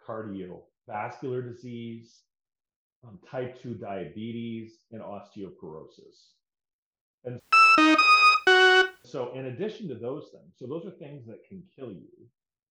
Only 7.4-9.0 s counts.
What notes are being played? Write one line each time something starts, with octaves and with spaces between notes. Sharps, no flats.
E6
D#4
D#6
F#4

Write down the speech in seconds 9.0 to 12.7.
so, in addition to those things, so those are things that can kill you.